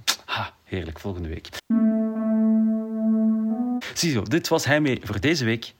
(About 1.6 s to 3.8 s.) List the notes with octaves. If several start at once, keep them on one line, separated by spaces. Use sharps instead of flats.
A3
A3
B3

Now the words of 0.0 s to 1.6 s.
Ha, heerlijk, volgende week.